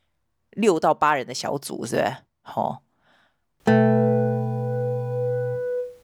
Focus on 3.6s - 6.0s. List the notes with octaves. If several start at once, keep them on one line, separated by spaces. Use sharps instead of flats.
B2 A3 B4 G5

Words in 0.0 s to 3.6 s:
六到八人的小组是不是？好。